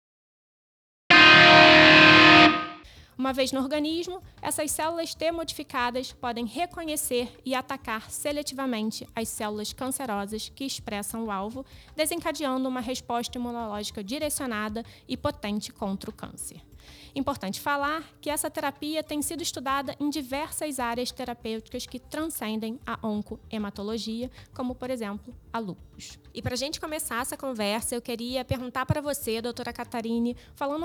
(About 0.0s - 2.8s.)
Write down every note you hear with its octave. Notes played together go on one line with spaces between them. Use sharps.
D#4 F4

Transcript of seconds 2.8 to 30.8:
Uma vez no organismo, essas células T modificadas podem reconhecer e atacar seletivamente as células cancerosas que expressam o alvo, desencadeando uma resposta imunológica direcionada e potente contra o câncer. Importante falar que essa terapia tem sido estudada em diversas áreas terapêuticas que transcendem a oncohematologia, como, por exemplo, a lúpus. E para a gente começar essa conversa, eu queria perguntar para você, doutora Catarine, falando